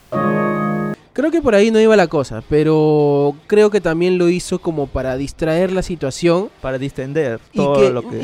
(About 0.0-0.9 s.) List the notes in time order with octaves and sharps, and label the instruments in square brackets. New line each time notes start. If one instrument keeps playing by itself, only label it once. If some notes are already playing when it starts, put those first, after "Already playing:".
[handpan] D#3 G#3 D4 F4 C#5 D#5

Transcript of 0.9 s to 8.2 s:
Creo que por ahí no iba la cosa, pero creo que también lo hizo como para distraer la situación. Para distender todo y que, lo que...